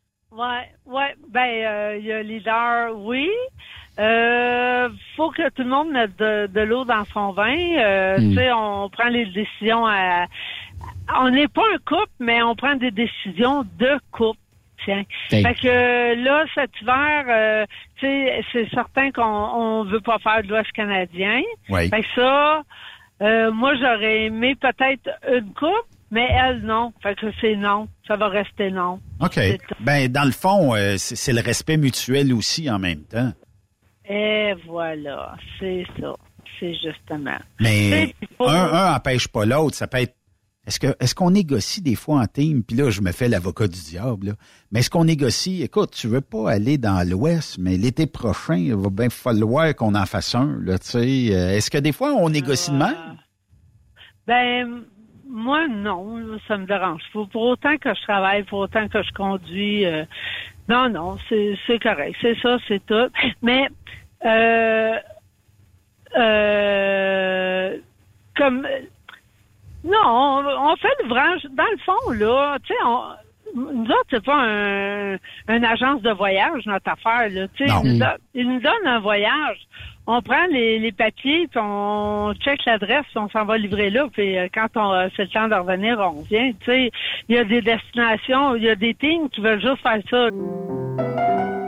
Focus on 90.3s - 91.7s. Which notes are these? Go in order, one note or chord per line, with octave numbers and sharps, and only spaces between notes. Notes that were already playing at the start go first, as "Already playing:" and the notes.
Already playing: G3
F3
C3
B3 E5
F5
G3
F#5